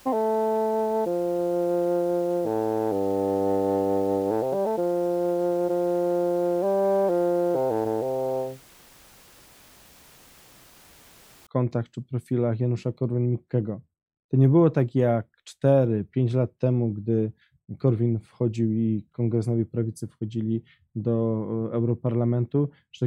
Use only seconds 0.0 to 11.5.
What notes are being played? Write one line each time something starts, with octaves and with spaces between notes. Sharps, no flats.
C4
A3
F3
A2
G2
A2
C3
G3
A3
F3
F3
G3
F3
C3
A2
A2
C3